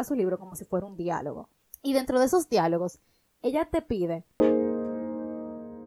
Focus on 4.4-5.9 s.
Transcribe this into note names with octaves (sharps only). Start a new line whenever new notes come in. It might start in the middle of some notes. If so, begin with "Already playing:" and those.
Already playing: A#3 D#4 G#4 C5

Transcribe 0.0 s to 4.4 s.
su libro como si fuera un diálogo. Y dentro de esos diálogos, ella te pide